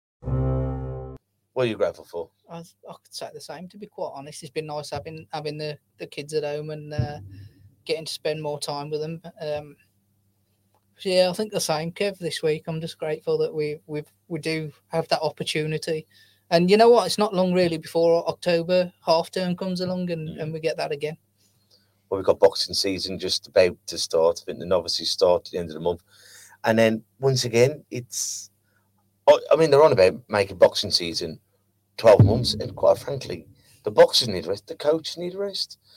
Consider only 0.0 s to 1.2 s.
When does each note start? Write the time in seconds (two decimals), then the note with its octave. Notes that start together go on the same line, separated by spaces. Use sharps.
0.24 C2 C3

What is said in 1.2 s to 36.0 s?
What are you grateful for? I, I could say the same, to be quite honest. It's been nice having having the, the kids at home and uh, getting to spend more time with them. Um, so yeah, I think the same, Kev. This week, I'm just grateful that we we we do have that opportunity. And you know what? It's not long really before October half term comes along, and, and we get that again. Well, we've got boxing season just about to start. I think the novices start at the end of the month, and then once again, it's. I I mean, they're on about making boxing season twelve months, and quite frankly, the boxers need rest, the coaches need rest.